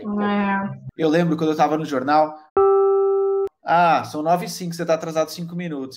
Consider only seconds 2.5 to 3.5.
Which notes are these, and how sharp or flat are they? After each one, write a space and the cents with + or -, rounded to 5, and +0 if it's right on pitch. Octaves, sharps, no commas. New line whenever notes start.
G4 +0 E6 +0